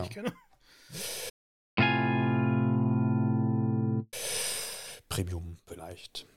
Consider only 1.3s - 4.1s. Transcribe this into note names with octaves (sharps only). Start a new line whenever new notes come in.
A2 C3 F4 F5 G#5